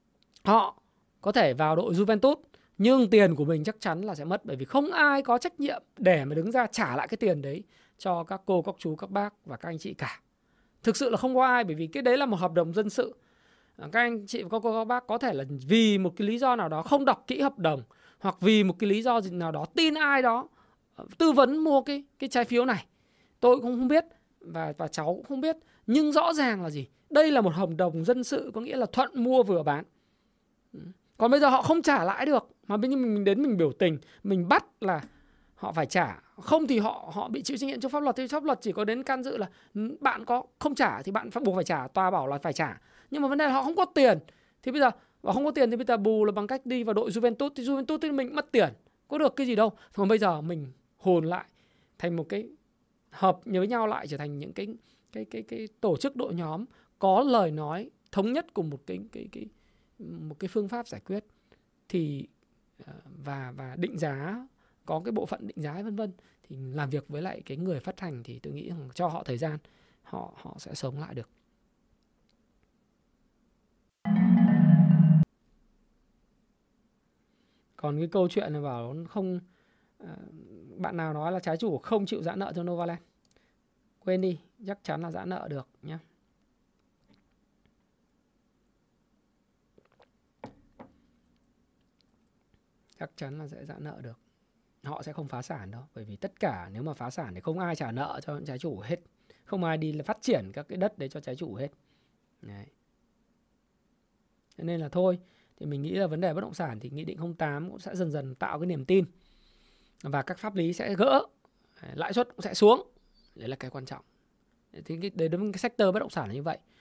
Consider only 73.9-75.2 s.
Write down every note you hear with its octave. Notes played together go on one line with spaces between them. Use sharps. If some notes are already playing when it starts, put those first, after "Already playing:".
F3 G#3
F#3 A#3
F3 G#3
D#3 F#3
F3
D#3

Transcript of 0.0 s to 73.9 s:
họ có thể vào đội Juventus, nhưng tiền của mình chắc chắn là sẽ mất bởi vì không ai có trách nhiệm để mà đứng ra trả lại cái tiền đấy cho các cô, các chú, các bác và các anh chị cả. Thực sự là không có ai, bởi vì cái đấy là một hợp đồng dân sự. Ờ, các anh chị và các cô, các bác có thể là vì một cái lý do nào đó không đọc kỹ hợp đồng hoặc vì một cái lý do gì nào đó tin ai đó ờ, tư vấn mua cái cái trái phiếu này, tôi cũng không biết và và cháu cũng không biết. Nhưng rõ ràng là gì? Đây là một hợp đồng dân sự, có nghĩa là thuận mua vừa bán. Ừ. Còn bây giờ họ không trả lãi được, mà bây giờ mình đến mình biểu tình, mình bắt là họ phải trả. Không thì họ họ bị chịu trách nhiệm trước pháp luật. Thì pháp luật chỉ có đến can dự là ừ, bạn có không trả thì bạn phải buộc phải trả, tòa bảo là phải trả nhưng mà vấn đề là họ không có tiền. Thì bây giờ, và không có tiền thì bây giờ bù là bằng cách đi vào đội Juventus. Thì Juventus thì mình mất tiền. Có được cái gì đâu. Còn bây giờ mình hồn lại thành một cái hợp với nhau lại trở thành những cái cái cái cái tổ chức đội nhóm có lời nói thống nhất cùng một cái cái cái, một cái phương pháp giải quyết. Thì ờ, và và định giá, có cái bộ phận định giá vân vân. Thì làm việc với lại cái người phát hành thì tôi nghĩ rằng cho họ thời gian, họ họ sẽ sống lại được.